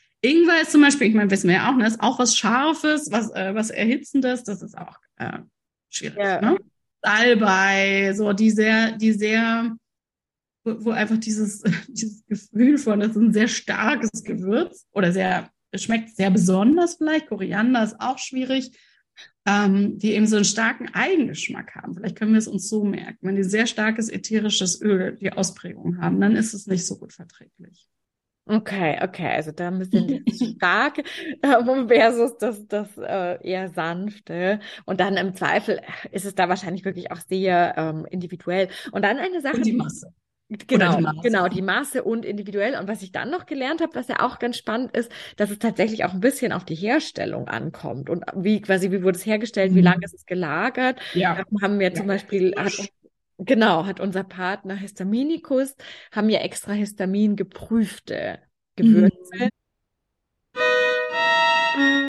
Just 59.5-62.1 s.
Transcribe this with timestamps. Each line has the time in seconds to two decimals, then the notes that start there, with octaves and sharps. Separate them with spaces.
60.57 B4 D#5
61.12 E5 A#5
61.77 C#4 A#6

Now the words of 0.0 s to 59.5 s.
Ingwer ist zum Beispiel, ich meine, wissen wir ja auch, ne, ist auch was Scharfes, was, äh, was Erhitzendes, das ist auch äh, schwierig. Ja. Ne? Salbei, so die sehr, die sehr, wo, wo einfach dieses, dieses Gefühl von, das ist ein sehr starkes Gewürz oder sehr, es schmeckt sehr besonders vielleicht. Koriander ist auch schwierig, ähm, die eben so einen starken Eigengeschmack haben. Vielleicht können wir es uns so merken. Wenn die sehr starkes ätherisches Öl die Ausprägung haben, dann ist es nicht so gut verträglich. Okay, okay, also da ein bisschen stark äh, versus das, das äh, eher sanfte. Und dann im Zweifel ist es da wahrscheinlich wirklich auch sehr ähm, individuell. Und dann eine Sache. Und die Masse. Genau, die Masse. genau, die Masse und individuell. Und was ich dann noch gelernt habe, was ja auch ganz spannend ist, dass es tatsächlich auch ein bisschen auf die Herstellung ankommt. Und wie quasi, wie wurde es hergestellt, mhm. wie lange ist es gelagert? Ja. Haben wir zum ja. Beispiel, hat Genau, hat unser Partner Histaminicus, haben ja extra Histamin geprüfte Gewürze.